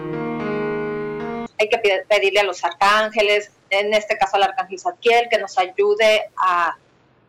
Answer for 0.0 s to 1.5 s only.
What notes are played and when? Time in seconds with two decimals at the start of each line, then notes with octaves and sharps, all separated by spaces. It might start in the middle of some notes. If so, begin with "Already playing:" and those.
Already playing: D#3 F3
0.13 A#3
0.40 G#3
1.20 A#3